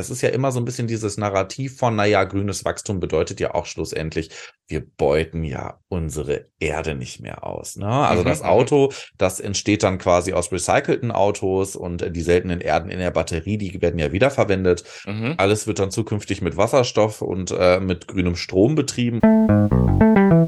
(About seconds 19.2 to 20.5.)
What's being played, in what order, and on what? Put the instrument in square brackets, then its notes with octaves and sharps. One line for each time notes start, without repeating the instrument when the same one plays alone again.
[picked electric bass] A3
G#2
B1
F#1
A3
G3
E3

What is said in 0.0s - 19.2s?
Es ist ja immer so ein bisschen dieses Narrativ von, naja, grünes Wachstum bedeutet ja auch schlussendlich, wir beuten ja unsere Erde nicht mehr aus. Ne? Also mhm, das mhm. Auto, das entsteht dann quasi aus recycelten Autos und die seltenen Erden in der Batterie, die werden ja wiederverwendet. Mhm. Alles wird dann zukünftig mit Wasserstoff und äh, mit grünem Strom betrieben.